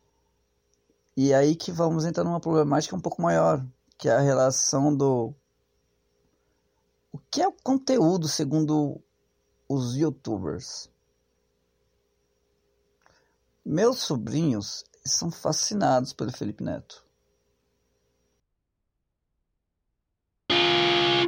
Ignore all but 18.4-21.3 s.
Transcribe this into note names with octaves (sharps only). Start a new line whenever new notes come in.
F4 G#4